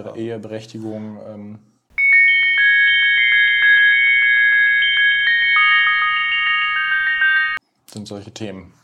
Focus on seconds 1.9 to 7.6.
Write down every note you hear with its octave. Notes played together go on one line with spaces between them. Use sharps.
C#7
A#6
G7
A#6
G#6
G#6
G7
G#6
C7
G#6
G7
G#6
G#6
C#7
G#6
G#6
G#6
G#6
G#6
G7
G#6
G7
A#6
C#7
D#6
A#6
D#6
D#6
F7
F7
A#6
F7
G6
G6
A#6
G6
A#6